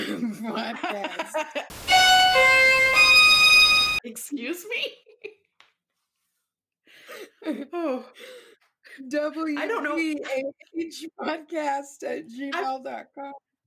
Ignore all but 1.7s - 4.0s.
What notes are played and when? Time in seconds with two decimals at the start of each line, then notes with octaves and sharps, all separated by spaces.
1.88 F#5
2.33 C5
2.95 D#6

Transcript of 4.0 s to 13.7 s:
Excuse me? oh, I don't know. podcast at gmail.com.